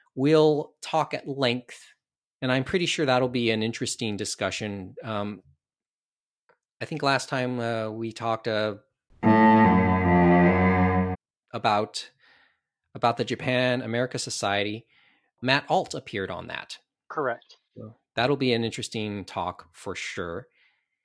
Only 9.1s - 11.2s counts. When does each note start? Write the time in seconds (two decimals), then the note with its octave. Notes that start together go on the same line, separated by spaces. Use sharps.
9.24 A2
9.65 F#2
10.06 F2
10.46 F#2